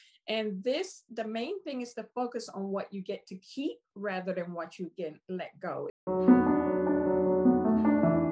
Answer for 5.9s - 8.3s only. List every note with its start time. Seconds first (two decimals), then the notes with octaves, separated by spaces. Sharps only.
6.07 F#3
6.28 B3
6.46 D4
6.66 F#3
6.87 D4
7.06 F#3
7.26 F#3
7.45 B3
7.65 A3
7.85 D4
8.03 E3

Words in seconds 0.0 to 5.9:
And this, the main thing is to focus on what you get to keep rather than what you get let go.